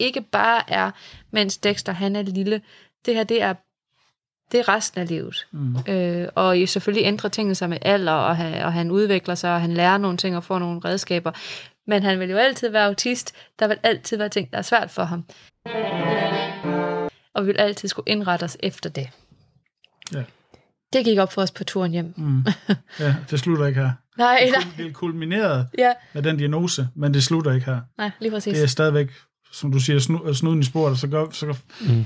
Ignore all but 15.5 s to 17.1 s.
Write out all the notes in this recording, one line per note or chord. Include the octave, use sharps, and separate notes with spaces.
A#3
A3
G3
F3
C#3 E3
A3
E3 G3
G3 A#3
D3 F3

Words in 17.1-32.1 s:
Og vi vil altid skulle indrette os efter det. Ja. Det gik op for os på turen hjem. Mm. Ja, det slutter ikke her. nej, nej. Det er kulmineret ja. med den diagnose, men det slutter ikke her. Nej, lige præcis. Det er stadigvæk, som du siger, snu, snuden i sporet, så, gør, så mm.